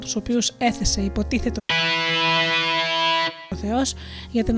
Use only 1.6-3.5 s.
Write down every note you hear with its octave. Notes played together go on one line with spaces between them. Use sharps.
E4 B4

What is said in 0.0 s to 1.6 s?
τους οποίους έθεσε υποτίθεται